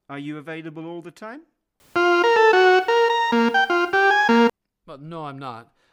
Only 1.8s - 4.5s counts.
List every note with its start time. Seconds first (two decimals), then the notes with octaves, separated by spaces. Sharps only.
1.96 F4
2.24 A#4
2.36 A4
2.53 F#4
2.88 A#4
3.10 A#5
3.32 A#3
3.54 G5
3.70 F4
3.93 G4
4.11 G#5
4.29 A#3